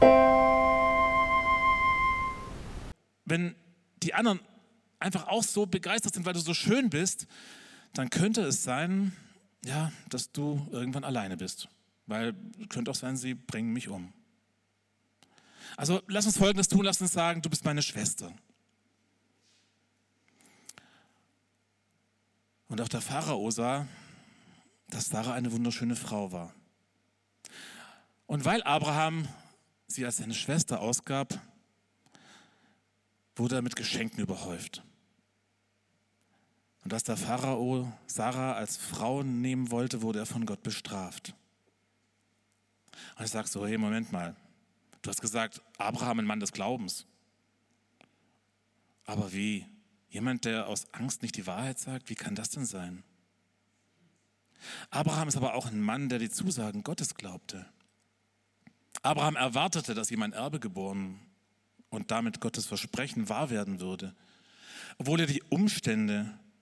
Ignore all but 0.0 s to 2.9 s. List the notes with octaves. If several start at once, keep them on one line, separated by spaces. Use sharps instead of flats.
C4 E5 G5 C6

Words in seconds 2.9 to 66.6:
wenn die anderen einfach auch so begeistert sind, weil du so schön bist, dann könnte es sein, ja, dass du irgendwann alleine bist. Weil könnte auch sein, sie bringen mich um. Also lass uns Folgendes tun, lass uns sagen, du bist meine Schwester. Und auch der Pharao sah, dass Sarah eine wunderschöne Frau war. Und weil Abraham sie als seine Schwester ausgab, wurde er mit Geschenken überhäuft. Und als der Pharao Sarah als Frau nehmen wollte, wurde er von Gott bestraft. Und ich sage so, hey, Moment mal, du hast gesagt, Abraham ein Mann des Glaubens. Aber wie? Jemand, der aus Angst nicht die Wahrheit sagt, wie kann das denn sein? Abraham ist aber auch ein Mann, der die Zusagen Gottes glaubte. Abraham erwartete, dass ihm ein Erbe geboren und damit Gottes Versprechen wahr werden würde, obwohl er die Umstände